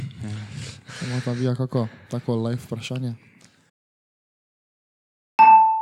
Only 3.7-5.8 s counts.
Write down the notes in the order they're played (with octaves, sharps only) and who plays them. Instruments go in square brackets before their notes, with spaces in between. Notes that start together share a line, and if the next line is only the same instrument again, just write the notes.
[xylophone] A5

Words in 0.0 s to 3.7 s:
Imamo pa vi, kako tako live vprašanje.